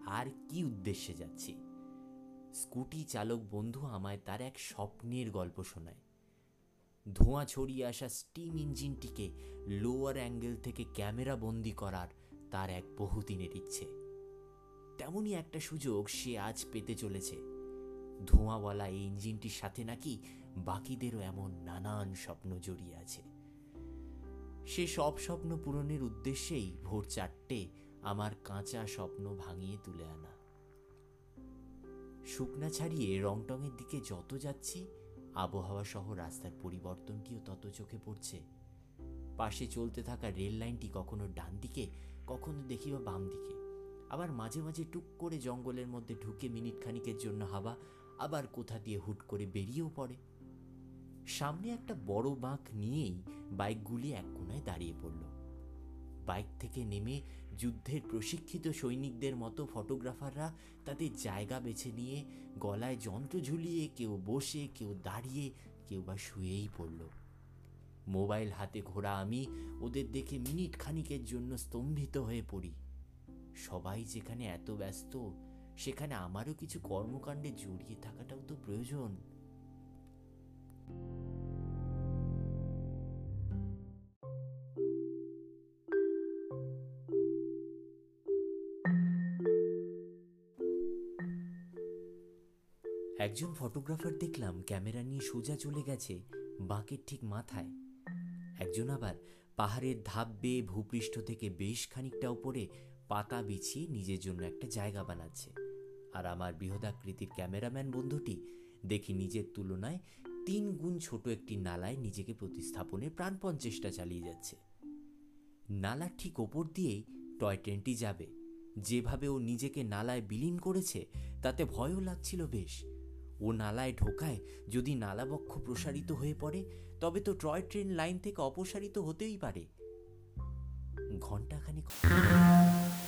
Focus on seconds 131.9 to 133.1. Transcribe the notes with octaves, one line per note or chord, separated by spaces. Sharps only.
E2
F3
F#3
G#2
F3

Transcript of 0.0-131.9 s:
আর কি উদ্দেশ্যে যাচ্ছি। স্কুটি চালক বন্ধু আমায় তার এক স্বপ্নের গল্প শোনায়। ধোঁয়া ছড়িয়ে আসা স্টিম ইঞ্জিনটিকে লোয়ার অ্যাঙ্গেল থেকে ক্যামেরা বন্দি করার তার এক বহুদিনের ইচ্ছে। তেমনই একটা সুযোগ সে আজ পেতে চলেছে। ধোঁয়াওয়ালা এই ইঞ্জিনটির সাথে নাকি বাকিদেরও এমন নানান স্বপ্ন জড়িয়ে আছে। সে সব স্বপ্ন পূরণের উদ্দেশ্যেই ভোর চারটে আমার কাঁচা স্বপ্ন ভাঙিয়ে তুলে আনা। শুকনা ছাড়িয়ে রংটংয়ের দিকে যত যাচ্ছি, আবহাওয়া সহ রাস্তার পরিবর্তনটিও তত চোখে পড়ছে। পাশে চলতে থাকা রেল লাইনটি কখনো ডান দিকে কখনো দেখি বা বাম দিকে আবার মাঝে মাঝে টুক করে জঙ্গলের মধ্যে ঢুকে মিনিট খানিকের জন্য হাওয়া আবার কোথা দিয়ে হুট করে বেরিয়েও পড়ে। সামনে একটা বড় বাঁক নিয়েই বাইকগুলি এক কোনায় দাঁড়িয়ে পড়ল। বাইক থেকে নেমে যুদ্ধের প্রশিক্ষিত সৈনিকদের মতো ফটোগ্রাফাররা তাদের জায়গা বেছে নিয়ে গলায় যন্ত্র ঝুলিয়ে কেউ বসে, কেউ দাঁড়িয়ে, কেউ বা শুয়েই পড়ল। মোবাইল হাতে ঘোরা আমি ওদের দেখে মিনিট খানিকের জন্য স্তম্ভিত হয়ে পড়ি। সবাই যেখানে এত ব্যস্ত, সেখানে আমারও কিছু কর্মকাণ্ডে জড়িয়ে থাকাটাও তো প্রয়োজন। একজন ফটোগ্রাফার দেখলাম ক্যামেরা নিয়ে সোজা চলে গেছে, বাঁকের ঠিক মাথায়। একজন আবার পাহাড়ের ধাপ বেয়ে ভূপৃষ্ঠ থেকে বেশ খানিকটা উপরে পাতা বিছিয়ে নিজের জন্য একটা জায়গা বানাচ্ছে। আর আমার বৃহদাকৃতির ক্যামেরাম্যান বন্ধুটি দেখি নিজের তুলনায় তিন গুণ ছোট একটি নালায় নিজেকে প্রতিস্থাপনের প্রাণপণ চেষ্টা চালিয়ে যাচ্ছে। নালার ঠিক ওপর দিয়েই টয় ট্রেনটি যাবে। যেভাবে ও নিজেকে নালায় বিলীন করেছে, তাতে ভয়ও লাগছিল বেশ। ও নালায় ঢোকায় যদি নালাবক্ষ প্রসারিত হয়ে পড়ে, তবে তো টয় ট্রেন লাইন থেকে অপসারিত হতেই পারে। ঘণ্টাখানিক